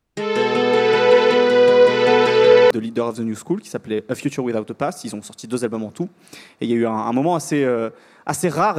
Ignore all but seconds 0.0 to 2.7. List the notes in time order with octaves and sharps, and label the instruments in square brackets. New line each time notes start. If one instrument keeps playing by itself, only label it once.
[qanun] G#3 [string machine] A4
[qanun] B2
B3
[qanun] B2 [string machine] B4
[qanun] G#3
B2
B3
B2
G#3
[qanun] B2 [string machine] A4
[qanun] B3
B2
G#3